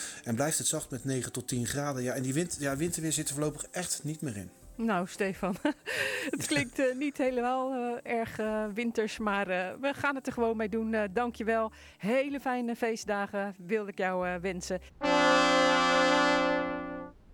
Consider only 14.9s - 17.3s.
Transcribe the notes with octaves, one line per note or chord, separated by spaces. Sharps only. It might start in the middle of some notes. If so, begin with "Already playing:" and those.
F3 C4 D4